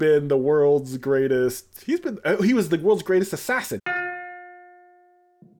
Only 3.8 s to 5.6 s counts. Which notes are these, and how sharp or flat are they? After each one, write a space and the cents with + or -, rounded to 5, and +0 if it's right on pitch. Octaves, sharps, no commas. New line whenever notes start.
F4 +35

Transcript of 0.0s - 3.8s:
been the world's greatest. He's been. Uh, he was the world's greatest assassin.